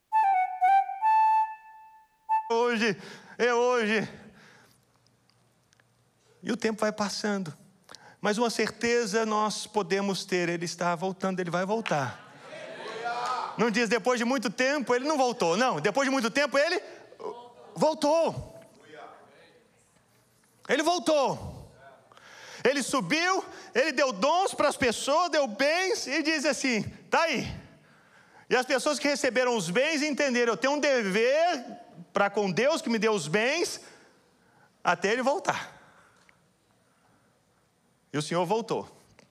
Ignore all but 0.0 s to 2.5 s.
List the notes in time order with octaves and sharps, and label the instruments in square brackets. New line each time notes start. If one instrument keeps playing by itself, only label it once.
[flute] A5
G5
F#5
F#5
G5
A5
A5